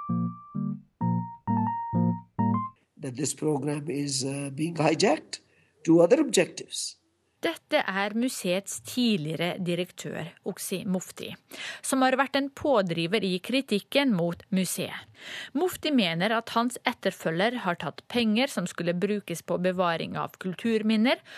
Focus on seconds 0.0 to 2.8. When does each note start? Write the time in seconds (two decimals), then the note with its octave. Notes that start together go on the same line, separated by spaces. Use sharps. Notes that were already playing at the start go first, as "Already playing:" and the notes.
Already playing: D6
0.09 A#2 F3 A#3
0.55 D3 G3 A#3
1.01 A#2 F3 A#3 A#5
1.47 A2 G3 A#3 A#5
1.57 A5
1.67 A#5
1.93 A2 F3 A#3
2.39 A2 G3 A#3 A#5
2.54 C6